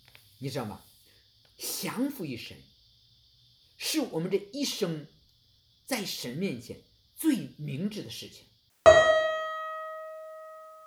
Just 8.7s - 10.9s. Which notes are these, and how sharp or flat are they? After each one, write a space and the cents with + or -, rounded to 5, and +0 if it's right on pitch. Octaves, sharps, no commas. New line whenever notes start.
D#5 +25